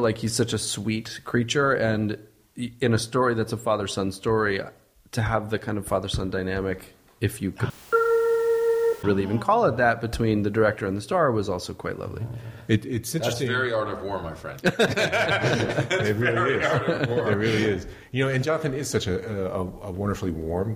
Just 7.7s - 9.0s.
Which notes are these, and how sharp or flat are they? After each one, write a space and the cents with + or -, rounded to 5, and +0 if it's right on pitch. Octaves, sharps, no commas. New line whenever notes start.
A#4 -25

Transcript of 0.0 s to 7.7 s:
like he's such a sweet creature, and in a story that's a father son story, to have the kind of father son dynamic, if you could